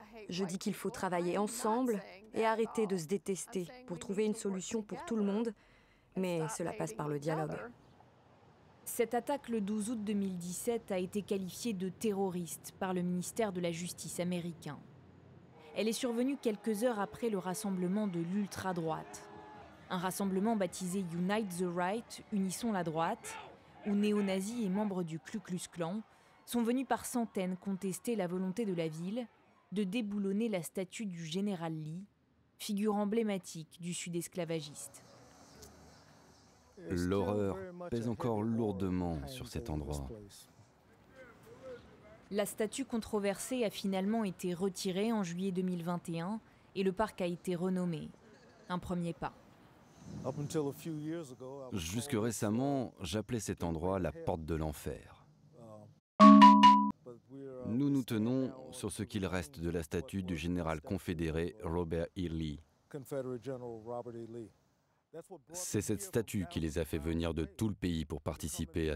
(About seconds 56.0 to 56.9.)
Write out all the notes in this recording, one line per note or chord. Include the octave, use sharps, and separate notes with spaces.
G#3 C#4 C#6
B5
B5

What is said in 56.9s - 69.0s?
Nous nous tenons sur ce qu'il reste de la statue du général confédéré Robert E. Lee. C'est cette statue qui les a fait venir de tout le pays pour participer à